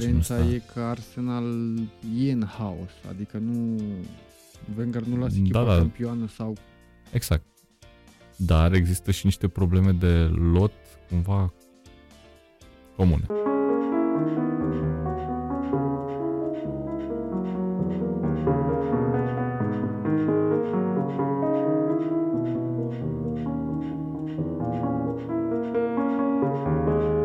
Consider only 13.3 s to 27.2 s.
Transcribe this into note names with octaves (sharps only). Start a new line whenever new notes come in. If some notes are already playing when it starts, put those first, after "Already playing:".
Already playing: G#3
C#4
A#3
E4
D#3
B3
D#2
D#2
F#4
B3
C#4
C#3
C#4
E4
D#4
C#2
E4
A#3
F#3
F#3
E2
A#3
D#2
C#3
A#3
B2
B3
B3
G#2
G#2
D#3
G#3
A#3
F#3
C#3
C#3
D#4
D#3
E4
E4
B2
B2
A#3
D#2
A#3
C#4
D#3
D#3
D#3
E2
A#2
C#4
A#3
E4
A#3
A#3
C#4
C#4
C#3
D#2
G#3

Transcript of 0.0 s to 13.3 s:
Diferența ăsta. e că Arsenal e în haos, adică nu Wenger nu lasă echipa Da, da. campioană sau Exact. Dar există și niște probleme de lot cumva comune.